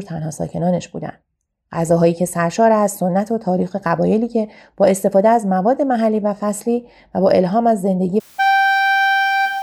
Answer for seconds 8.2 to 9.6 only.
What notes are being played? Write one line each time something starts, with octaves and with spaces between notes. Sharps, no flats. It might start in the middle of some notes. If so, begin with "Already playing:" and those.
G5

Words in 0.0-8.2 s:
تنها ساکنانش بودن. غذاهایی که سرشار از سنت و تاریخ قبایلی که با استفاده از مواد محلی و فصلی و با الهام از زندگی